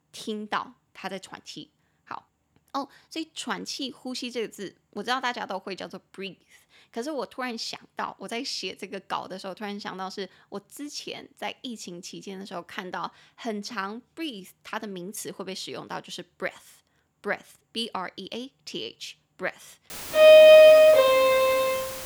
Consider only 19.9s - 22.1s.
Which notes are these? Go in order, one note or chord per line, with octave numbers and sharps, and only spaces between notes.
D#5
C5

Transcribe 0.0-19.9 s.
听到他在喘气。哦，所以喘气、呼吸这个字，我知道大家都会叫做 breathe。可是我突然想到，我在写这个稿的时候，突然想到是我之前在疫情期间的时候看到很长 breathe，它的名词会被使用到，就是 breath，breath，b r e a t h，breath。